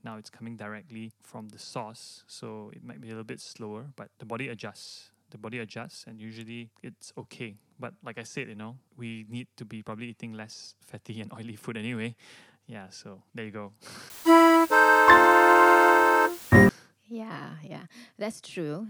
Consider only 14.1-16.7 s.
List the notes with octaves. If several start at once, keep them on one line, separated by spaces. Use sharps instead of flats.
E4 B5
D#4 A4 C5 G6
F4 C6 A6
A#1 G3 A#6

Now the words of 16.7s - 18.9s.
Yeah, yeah, that's true.